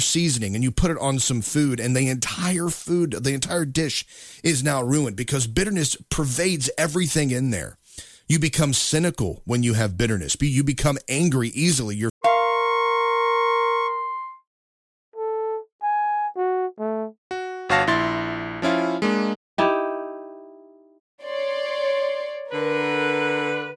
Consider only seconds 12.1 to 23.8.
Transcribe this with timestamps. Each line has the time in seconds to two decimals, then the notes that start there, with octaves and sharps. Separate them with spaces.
12.24 A#4 F5 C6 C#6
15.16 A4
15.83 G#5
16.36 F#4
16.79 A3
17.31 F#4
17.69 G1 F#4 C#5 F5 A5 A#6
17.87 A#1 E4 C6 A6
18.62 F3 C#4 E4 F4
19.02 G#3 A#3 D4
19.58 D#4 E4 G4
21.23 C#5 D5 C6
22.52 D3 A#4 B4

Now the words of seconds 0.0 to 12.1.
seasoning and you put it on some food and the entire food, the entire dish is now ruined because bitterness pervades everything in there. You become cynical when you have bitterness. You become angry easily. Your